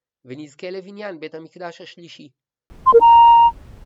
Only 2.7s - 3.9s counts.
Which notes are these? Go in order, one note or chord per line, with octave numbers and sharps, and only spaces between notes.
C6
A#4
A#5